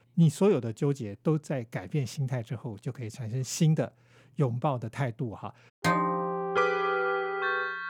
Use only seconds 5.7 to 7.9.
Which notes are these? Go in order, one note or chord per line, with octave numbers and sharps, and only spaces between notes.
F3 D#4 G4
G#4 B4 D6 F6 B6
C#6 G6 A6